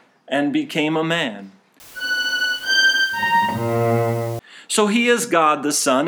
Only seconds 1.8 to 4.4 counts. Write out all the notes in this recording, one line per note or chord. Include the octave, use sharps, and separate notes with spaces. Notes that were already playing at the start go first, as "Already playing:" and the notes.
F#6
G6
A#5
A#2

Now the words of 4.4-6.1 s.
So he is God the Son.